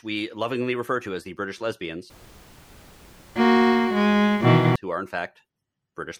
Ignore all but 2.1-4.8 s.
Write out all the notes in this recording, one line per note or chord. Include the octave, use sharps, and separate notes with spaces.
A#3 F#4
G#3
B2 D#3 E3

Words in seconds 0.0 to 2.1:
we lovingly refer to as the British lesbians,